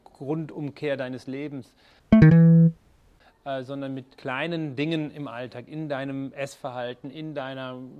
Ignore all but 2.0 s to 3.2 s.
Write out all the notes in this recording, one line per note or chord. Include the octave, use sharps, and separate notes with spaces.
A3
D#3
E3